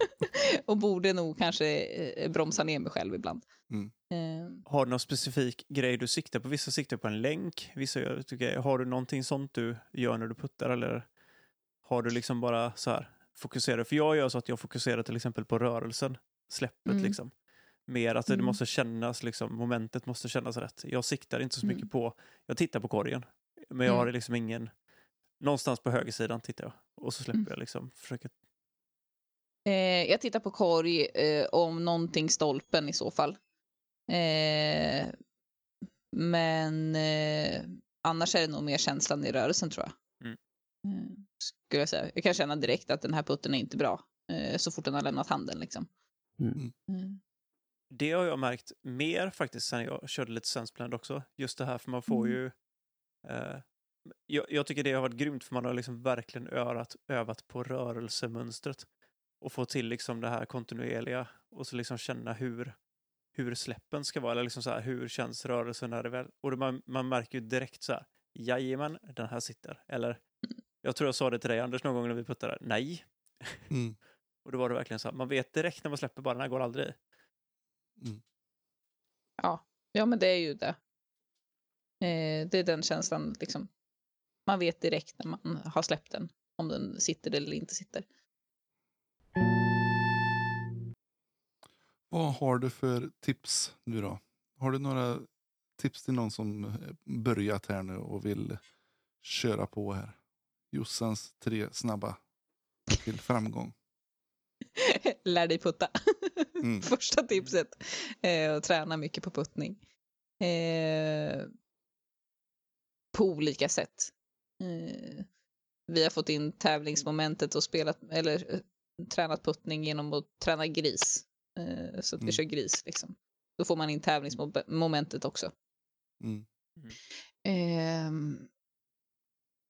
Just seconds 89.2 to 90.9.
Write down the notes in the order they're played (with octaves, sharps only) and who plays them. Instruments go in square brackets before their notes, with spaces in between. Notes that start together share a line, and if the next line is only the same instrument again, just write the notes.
[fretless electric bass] A#2 F#3 [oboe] A5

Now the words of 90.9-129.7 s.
Vad har du för tips nu då? Har du några tips till någon som börjat här nu och vill köra på här? Jossans tre snabba till framgång. Lär dig putta. Mm. Första tipset. Eh, och träna mycket på puttning. Eh, på olika sätt. Eh, vi har fått in tävlingsmomentet och spelat, eller eh, tränat puttning genom att träna gris. Eh, så att vi Mm. kör gris liksom. Då får man in tävlingsmomentet också. Mm. Ehm,